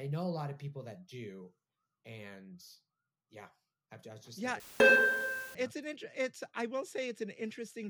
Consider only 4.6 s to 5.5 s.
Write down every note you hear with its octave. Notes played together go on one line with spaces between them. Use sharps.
C5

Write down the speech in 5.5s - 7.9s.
it's an int- it's i will say it's an interesting